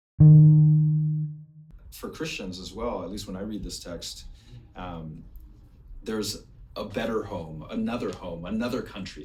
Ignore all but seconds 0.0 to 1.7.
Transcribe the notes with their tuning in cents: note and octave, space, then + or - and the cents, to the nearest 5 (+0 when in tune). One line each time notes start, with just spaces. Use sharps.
D#3 -25